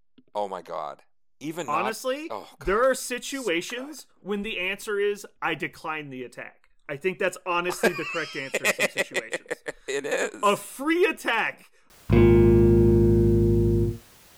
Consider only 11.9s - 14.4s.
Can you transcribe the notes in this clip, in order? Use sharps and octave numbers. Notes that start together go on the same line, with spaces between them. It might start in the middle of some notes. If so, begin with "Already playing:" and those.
G#1 A#2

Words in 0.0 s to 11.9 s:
oh my god. Even not- Honestly, oh, God. there are situations when the answer is I decline the attack. I think that's honestly the correct answer in some situations. it is. A free attack,